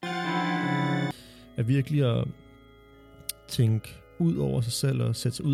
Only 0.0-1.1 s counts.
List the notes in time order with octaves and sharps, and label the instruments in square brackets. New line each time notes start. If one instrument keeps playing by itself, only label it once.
[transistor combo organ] F3 G5 C6 [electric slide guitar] F4 [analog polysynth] F#5 A6
[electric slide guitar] D3 E3 [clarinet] E4
[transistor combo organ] C#3 F3